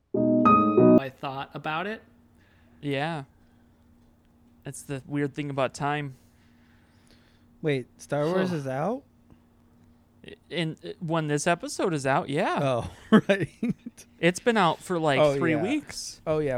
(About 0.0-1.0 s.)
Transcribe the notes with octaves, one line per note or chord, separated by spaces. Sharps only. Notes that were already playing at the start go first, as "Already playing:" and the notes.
B2 G#3 D#4
A2 G#3 D#4 D#6
B2 F#3 B3 D#4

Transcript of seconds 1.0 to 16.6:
I thought about it. Yeah. That's the weird thing about time. Wait, Star Wars is out? And uh, when this episode is out, yeah. Oh, right. It's been out for like Oh, three yeah. weeks. Oh yeah,